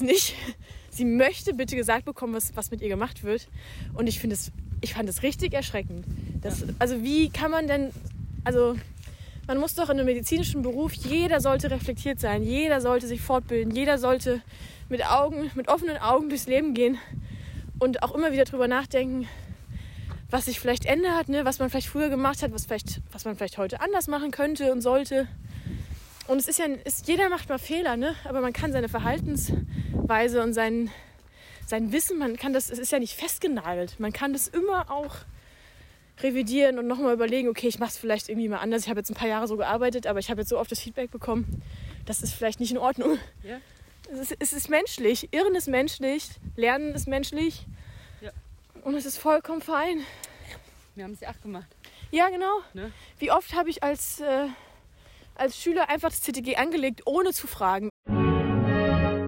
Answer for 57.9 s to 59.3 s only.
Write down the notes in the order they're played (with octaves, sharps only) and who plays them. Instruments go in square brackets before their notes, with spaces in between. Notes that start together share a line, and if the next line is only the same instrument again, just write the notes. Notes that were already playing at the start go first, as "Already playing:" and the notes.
[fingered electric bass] G#2 [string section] D#3 A3 C#4 F#4
[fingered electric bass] E2
F#2
G#2
B2
[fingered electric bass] A2 [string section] F#3 C#4 G#4 D#5
[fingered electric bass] F#2
E2
G#2
F#2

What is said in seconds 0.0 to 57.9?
nicht. Sie möchte bitte gesagt bekommen, was, was mit ihr gemacht wird. Und ich finde es, ich fand es richtig erschreckend. Das, Also wie kann man denn, also man muss doch in einem medizinischen Beruf, jeder sollte reflektiert sein, jeder sollte sich fortbilden, jeder sollte mit Augen, mit offenen Augen durchs Leben gehen und auch immer wieder drüber nachdenken, was sich vielleicht ändert, ne? was man vielleicht früher gemacht hat, was, vielleicht, was man vielleicht heute anders machen könnte und sollte. Und es ist ja, ist, jeder macht mal Fehler, ne? aber man kann seine Verhaltensweise und sein, sein Wissen, man kann das, es ist ja nicht festgenagelt. Man kann das immer auch revidieren und nochmal überlegen, okay, ich mache es vielleicht irgendwie mal anders. Ich habe jetzt ein paar Jahre so gearbeitet, aber ich habe jetzt so oft das Feedback bekommen, das ist vielleicht nicht in Ordnung. Ja? Es ist, es ist menschlich, Irren ist menschlich, Lernen ist menschlich Ja. und es ist vollkommen fein. Wir haben es ja auch gemacht. Ja, genau. Ne? Wie oft habe ich als, äh, als Schüler einfach das CTG angelegt, ohne zu fragen,